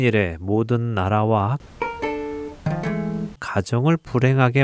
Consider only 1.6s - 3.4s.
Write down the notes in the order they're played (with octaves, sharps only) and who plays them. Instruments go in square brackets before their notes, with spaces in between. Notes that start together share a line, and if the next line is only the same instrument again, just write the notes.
[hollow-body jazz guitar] A#4
D4 A4
D#3 F3
E3 G#3 A3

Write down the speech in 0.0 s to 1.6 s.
이래 모든 나라와